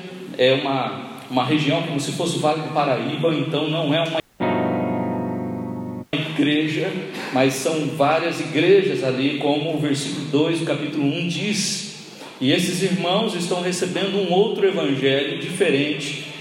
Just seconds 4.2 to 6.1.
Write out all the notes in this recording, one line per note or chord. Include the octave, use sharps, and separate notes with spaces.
G2 B2 F3 F#3 A3 D#4